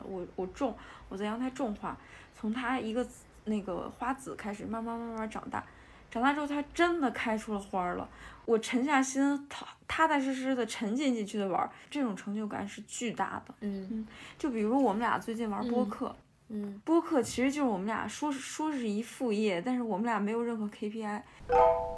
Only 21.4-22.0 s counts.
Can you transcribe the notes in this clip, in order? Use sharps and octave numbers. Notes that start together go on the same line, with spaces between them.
B4 E5 G5 A5 B5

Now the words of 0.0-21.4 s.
我我种，我在阳台种花，从它一个那个花籽开始，慢慢慢慢长大。长大之后，它真的开出了花儿了。我沉下心，踏踏踏实实的沉浸进去的玩，这种成就感是巨大的。嗯嗯，就比如我们俩最近玩播客，嗯，播客其实就是我们俩说说是一副业，但是我们俩没有任何 KPI，